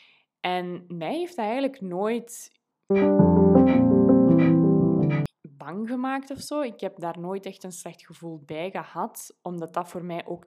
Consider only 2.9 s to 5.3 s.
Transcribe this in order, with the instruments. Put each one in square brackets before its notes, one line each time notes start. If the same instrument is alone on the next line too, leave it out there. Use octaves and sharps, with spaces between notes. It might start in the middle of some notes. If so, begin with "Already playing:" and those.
Already playing: [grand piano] G3
D4
F2
G3
C4
A#2
G3
C4
E3
E3
G3
E3
D3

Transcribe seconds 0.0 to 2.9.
En mij heeft dat eigenlijk nooit